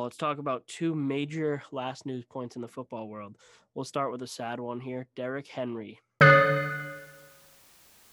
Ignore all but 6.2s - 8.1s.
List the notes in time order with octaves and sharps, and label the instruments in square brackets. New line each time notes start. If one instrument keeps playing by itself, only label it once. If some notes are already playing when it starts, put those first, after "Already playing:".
[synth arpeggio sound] D3 C#5 D#6 F#6 A6 C7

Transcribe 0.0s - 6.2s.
Let's talk about two major last news points in the football world. We'll start with a sad one here. Derrick Henry